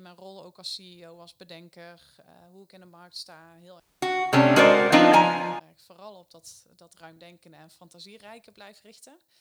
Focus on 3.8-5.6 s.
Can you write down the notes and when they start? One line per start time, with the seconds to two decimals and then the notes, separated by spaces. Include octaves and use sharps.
4.02 F#4
4.33 C3 A3 C#4 D4
4.56 G#3 F#4 A#4 C5 D5
4.92 F3 B3 C4 D4 D#4 F4
5.13 F3 G#5 A#5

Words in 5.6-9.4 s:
erg vooral op dat, dat ruimdenkende en fantasierijke blijf richten.